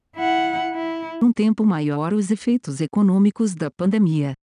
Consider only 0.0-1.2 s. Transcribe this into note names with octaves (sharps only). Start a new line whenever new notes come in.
E4 F#5
E4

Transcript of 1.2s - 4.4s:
um tempo maior os efeitos econômicos da pandemia.